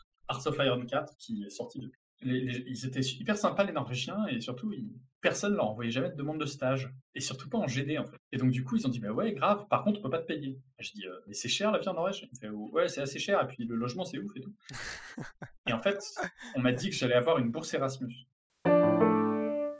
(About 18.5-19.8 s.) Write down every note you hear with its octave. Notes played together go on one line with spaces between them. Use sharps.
F3 D4 D5
A2
A3